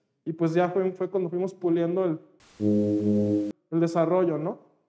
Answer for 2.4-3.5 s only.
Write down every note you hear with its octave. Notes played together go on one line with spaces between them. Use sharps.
G#2
G#2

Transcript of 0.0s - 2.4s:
y pues ya fue, fue cuando fuimos puliendo el,